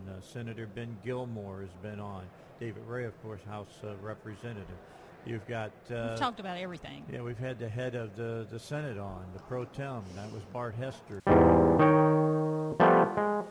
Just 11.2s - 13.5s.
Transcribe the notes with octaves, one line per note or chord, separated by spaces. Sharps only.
E2 G#2 G3
D#3 D#4 C#5 G5
F3 G3 A3 B3
G#3